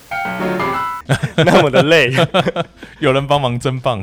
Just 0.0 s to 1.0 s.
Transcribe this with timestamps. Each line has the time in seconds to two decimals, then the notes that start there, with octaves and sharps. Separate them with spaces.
0.11 F5 G5 F6 C#7
0.25 B1
0.39 D3 D#3 F#3 A3 D#4 F4
0.60 A1 C3 G#4 B5 D6 C7
0.72 B5 E6 F#6 C7